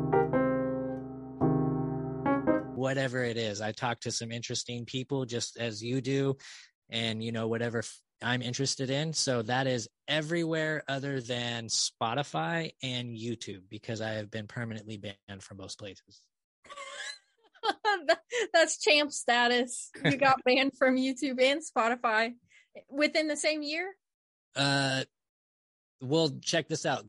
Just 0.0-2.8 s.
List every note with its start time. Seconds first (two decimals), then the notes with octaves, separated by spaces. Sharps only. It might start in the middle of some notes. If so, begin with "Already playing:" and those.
Already playing: C#2 C3 D#3
0.13 G4 A#4
0.33 C4
1.41 C#2 C3 D#3
2.26 C#4
2.47 C4 D#4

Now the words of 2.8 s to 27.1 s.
whatever it is, I talk to some interesting people just as you do. And, you know, whatever I'm interested in. So that is everywhere other than Spotify and YouTube because I have been permanently banned from both places. That's champ status. You got banned from YouTube and Spotify within the same year. Uh, well, check this out.